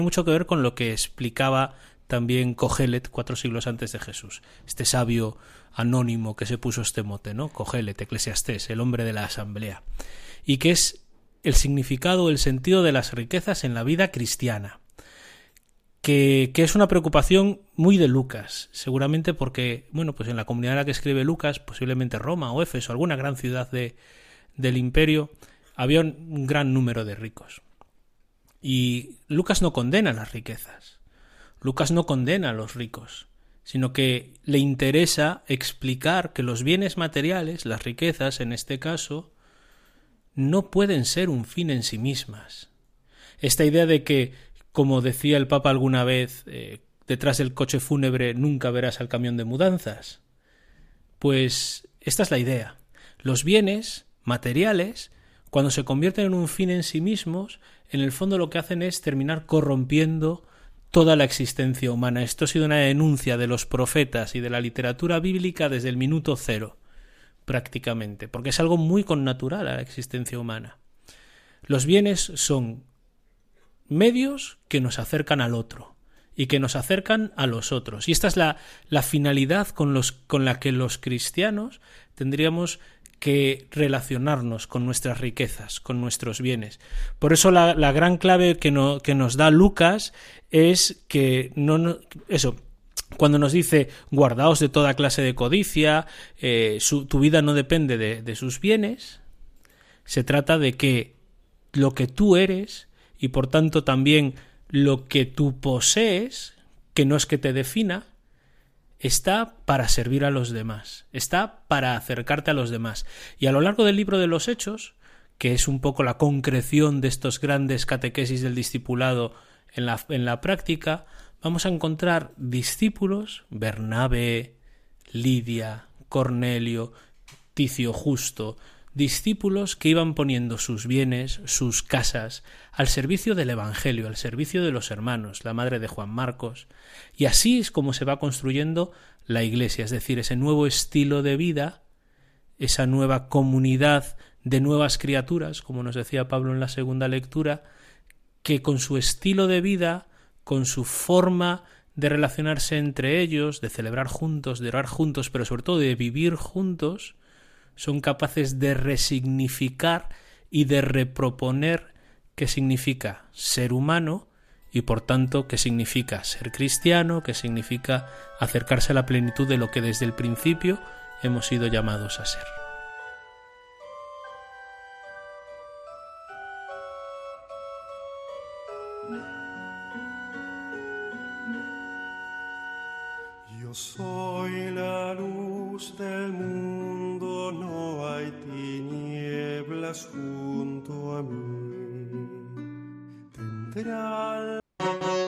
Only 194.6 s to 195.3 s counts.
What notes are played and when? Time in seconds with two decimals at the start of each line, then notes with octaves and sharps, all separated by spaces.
194.80 F#3
195.01 F#3